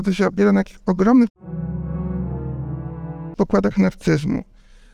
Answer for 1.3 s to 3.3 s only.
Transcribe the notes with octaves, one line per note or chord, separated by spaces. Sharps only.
C#2 C3 E3 F#3
E3 F#3
D#3 F3
D3 E3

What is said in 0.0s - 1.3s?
to się opiera na jakich ogromnych